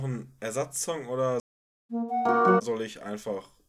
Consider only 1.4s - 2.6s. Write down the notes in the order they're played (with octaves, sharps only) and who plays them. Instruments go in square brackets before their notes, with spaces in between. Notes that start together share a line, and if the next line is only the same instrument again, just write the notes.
[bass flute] A#3
F#5
[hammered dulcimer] A#3 F#4
[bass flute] F#3 [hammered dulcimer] F#4 F#5